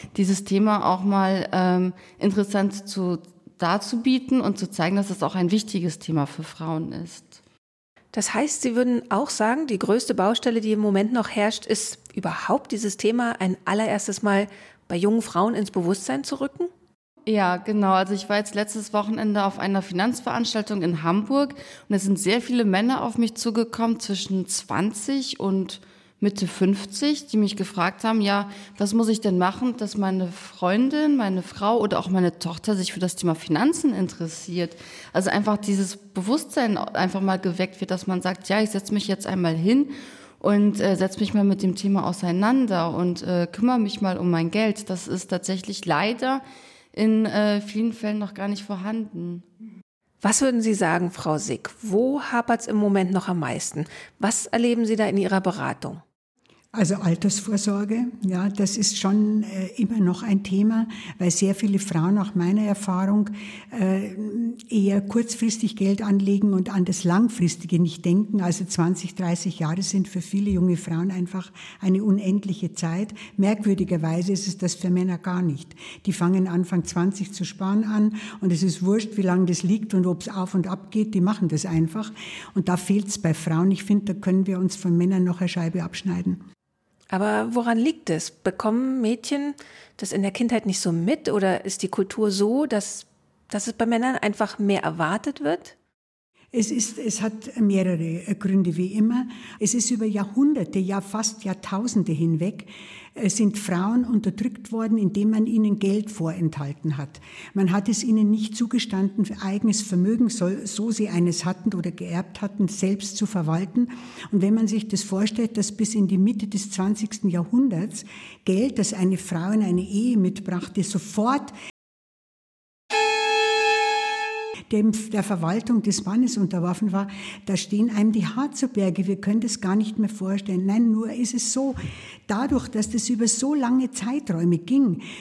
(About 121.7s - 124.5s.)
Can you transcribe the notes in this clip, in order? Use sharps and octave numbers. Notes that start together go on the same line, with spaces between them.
A4 G#5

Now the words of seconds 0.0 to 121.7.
dieses Thema auch mal ähm, interessant zu darzubieten und zu zeigen, dass es auch ein wichtiges Thema für Frauen ist. Das heißt, Sie würden auch sagen, die größte Baustelle, die im Moment noch herrscht, ist überhaupt dieses Thema ein allererstes Mal bei jungen Frauen ins Bewusstsein zu rücken? Ja, genau. Also ich war jetzt letztes Wochenende auf einer Finanzveranstaltung in Hamburg und es sind sehr viele Männer auf mich zugekommen zwischen 20 und Mitte 50, die mich gefragt haben, ja, was muss ich denn machen, dass meine Freundin, meine Frau oder auch meine Tochter sich für das Thema Finanzen interessiert. Also einfach dieses Bewusstsein einfach mal geweckt wird, dass man sagt, ja, ich setze mich jetzt einmal hin und äh, setze mich mal mit dem Thema auseinander und äh, kümmere mich mal um mein Geld. Das ist tatsächlich leider in äh, vielen Fällen noch gar nicht vorhanden. Was würden Sie sagen, Frau Sick? Wo hapert es im Moment noch am meisten? Was erleben Sie da in Ihrer Beratung? Also Altersvorsorge, ja, das ist schon äh, immer noch ein Thema, weil sehr viele Frauen nach meiner Erfahrung äh, eher kurzfristig Geld anlegen und an das Langfristige nicht denken. Also 20, 30 Jahre sind für viele junge Frauen einfach eine unendliche Zeit. Merkwürdigerweise ist es das für Männer gar nicht. Die fangen Anfang 20 zu sparen an und es ist wurscht, wie lange das liegt und ob es auf und ab geht, die machen das einfach. Und da fehlt es bei Frauen. Ich finde, da können wir uns von Männern noch eine Scheibe abschneiden. Aber woran liegt es? Bekommen Mädchen das in der Kindheit nicht so mit oder ist die Kultur so, dass, dass es bei Männern einfach mehr erwartet wird? Es, ist, es hat mehrere Gründe wie immer. Es ist über Jahrhunderte, ja fast Jahrtausende hinweg äh, sind Frauen unterdrückt worden, indem man ihnen Geld vorenthalten hat. Man hat es ihnen nicht zugestanden, eigenes Vermögen, so, so sie eines hatten oder geerbt hatten, selbst zu verwalten. Und wenn man sich das vorstellt, dass bis in die Mitte des 20. Jahrhunderts Geld, das eine Frau in eine Ehe mitbrachte, sofort